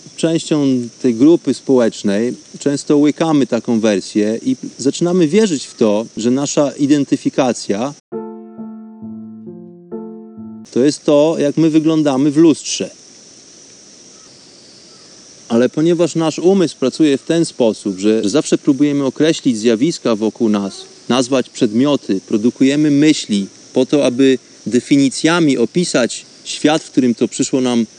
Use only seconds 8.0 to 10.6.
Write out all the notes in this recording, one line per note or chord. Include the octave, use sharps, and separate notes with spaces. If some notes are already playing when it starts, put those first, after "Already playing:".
A3 F4 A4
A3
A2
F3
A3 F4 A4
A2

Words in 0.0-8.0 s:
częścią tej grupy społecznej, często łykamy taką wersję i zaczynamy wierzyć w to, że nasza identyfikacja